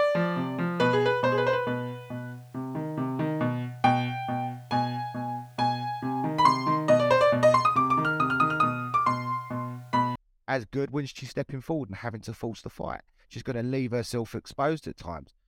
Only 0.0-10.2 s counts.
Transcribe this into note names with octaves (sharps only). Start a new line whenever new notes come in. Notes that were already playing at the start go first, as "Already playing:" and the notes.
Already playing: D5
F3
C3
F3
B2 B4
G#4
B4
B2 C5
G#4
B4
C5
B4
B2 B4
B2
C3
D#3
C3
D#3
B2
B2 G5
B2
B2 G#5
B2
B2 G#5
C3
D#3
B5
C3 C6
D#3
B2 D#5
D5
C5
D5
B2
D#5
C6
D#6
C3 D6
D6
D#3
F6
C3 D#6
F6
D#3 D#6
F6
B2 D#6
D6
B2 C6
B2
B2 B5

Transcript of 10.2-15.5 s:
as good when she's stepping forward and having to force the fight. She's going to leave herself exposed at times.